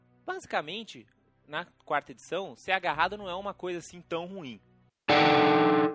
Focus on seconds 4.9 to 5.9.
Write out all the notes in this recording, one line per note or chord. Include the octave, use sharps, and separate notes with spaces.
D4 D#4 A4 D5 F#5 G5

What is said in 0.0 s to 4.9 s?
Basicamente, na quarta edição, ser agarrado não é uma coisa assim tão ruim.